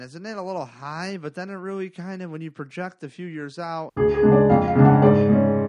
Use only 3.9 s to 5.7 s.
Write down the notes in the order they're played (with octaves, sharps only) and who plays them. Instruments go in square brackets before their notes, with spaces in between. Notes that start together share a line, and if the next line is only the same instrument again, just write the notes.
[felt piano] D2 G#4
G#4
C#3 G#3 D4
D5
F2 F5
F5
C#3 G#3 D4
F#5
G#2 D5
G#3 C#4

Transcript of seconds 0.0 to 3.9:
isn't that a little high? But then it really kind of, when you project a few years out,